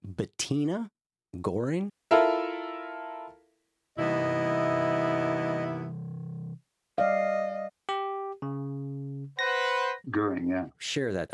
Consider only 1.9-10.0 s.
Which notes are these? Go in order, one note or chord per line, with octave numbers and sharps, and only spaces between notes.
E4 F4 A4 A#4 E5
D#2 C3 E3 G3 B3 E4 D#5
G3 D5 D#5 F5
G4
C#3
B4 C5 F#5 A#6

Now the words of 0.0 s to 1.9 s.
Bettina Goering?